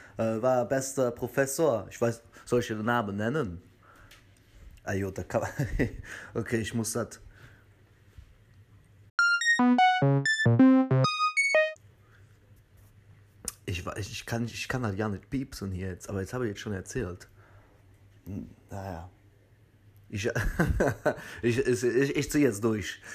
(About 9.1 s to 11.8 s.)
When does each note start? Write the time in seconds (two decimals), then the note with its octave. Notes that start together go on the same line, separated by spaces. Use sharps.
9.19 F6
9.41 A#6
9.59 B3
9.78 F#5
10.02 C#3
10.25 A6
10.46 A#2
10.59 C4
10.91 C3
11.04 D#6
11.37 C#7
11.55 D#5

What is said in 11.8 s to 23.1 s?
Ich, ich, kann, ich kann halt gar nicht piepsen hier jetzt, aber jetzt habe ich jetzt schon erzählt. Hm, naja. Ich, ich, ich, ich, ziehe jetzt durch.